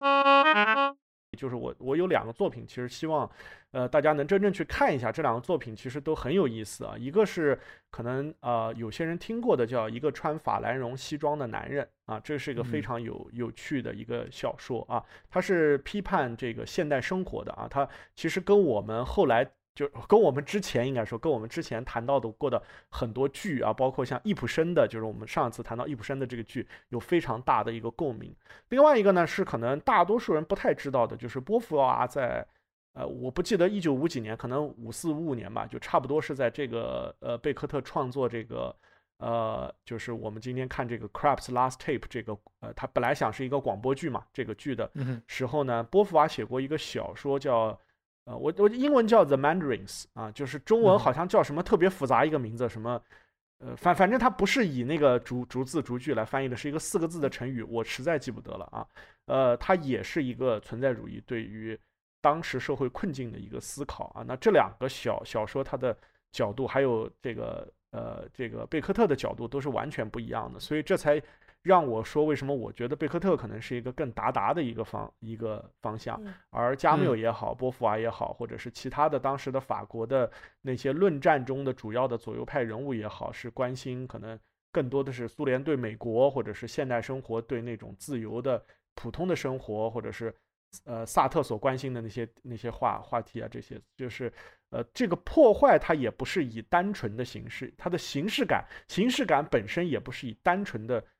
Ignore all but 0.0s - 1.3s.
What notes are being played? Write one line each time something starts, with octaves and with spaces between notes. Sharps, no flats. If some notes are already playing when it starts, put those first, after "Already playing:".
C#4
C#4
D#4
G#3
A3
C#4